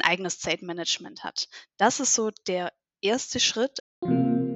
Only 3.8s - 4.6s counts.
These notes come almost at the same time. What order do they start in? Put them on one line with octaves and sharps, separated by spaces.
F4 F3 C3 A#3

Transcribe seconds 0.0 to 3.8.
eigenes Zeitmanagement hat. Das ist so der erste Schritt,